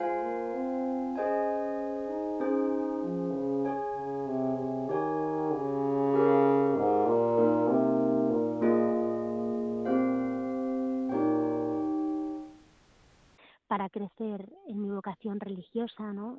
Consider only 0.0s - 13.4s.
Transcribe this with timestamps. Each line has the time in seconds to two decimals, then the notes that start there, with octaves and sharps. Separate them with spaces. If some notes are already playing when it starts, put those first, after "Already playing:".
Already playing: G#3 F4 C5 F5 G#5
0.23 A#3
0.54 C4
1.16 C#4 G#4 C5 D#5 G#5
2.09 D#4
2.40 C#4 G#4 C5
3.03 F3
3.33 C#3
3.65 G#4 C#5 G#5
3.95 C#3
4.26 C3
4.58 C3
4.88 D#3 G4 C#5 G#5
5.51 C#3
6.13 G4 A#4 F5
6.76 G#2
7.06 A#2
7.38 A#3 D#4 A#4
7.68 C3
8.30 A#2
8.61 A#3 F4 G#4 D#5
8.92 A#2
9.54 A#2
9.85 C4 G4 C5 F5
11.09 A#2 D#4 G4 C#5 G5